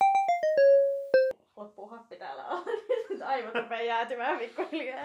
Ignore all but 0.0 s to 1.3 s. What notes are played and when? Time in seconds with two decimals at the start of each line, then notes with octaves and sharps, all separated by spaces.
0.01 G5
0.15 G5
0.29 F5
0.43 D#5
0.58 C#5
1.14 C5